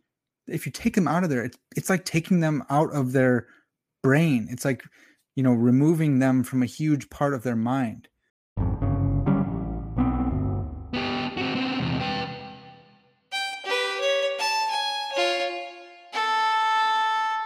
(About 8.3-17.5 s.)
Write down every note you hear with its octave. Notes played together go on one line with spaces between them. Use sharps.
G#1 F2
G1 C#3
D3 F#3 G3 C#4
A1
B1 B3 C4
G1 D2
B3 G4
C4 F#4
B3 C4
E2 C3
B4 G5
G5
G4 B4
C#5
A5
G#5
F4 C#5
A4